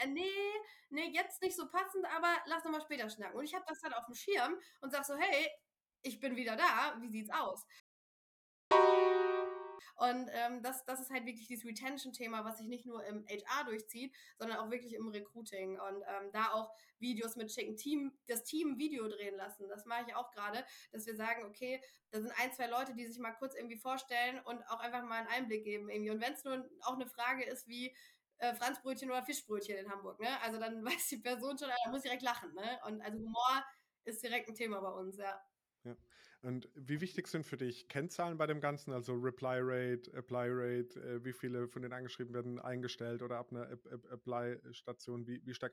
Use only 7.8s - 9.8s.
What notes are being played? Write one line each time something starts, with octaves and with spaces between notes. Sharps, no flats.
F#4 G4 D#5 A#5 B5 C#6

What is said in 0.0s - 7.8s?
er, nee, nee, jetzt nicht so passend, aber lass noch mal später schnacken. Und ich habe das dann auf dem Schirm und sag so, hey, ich bin wieder da, wie sieht's aus?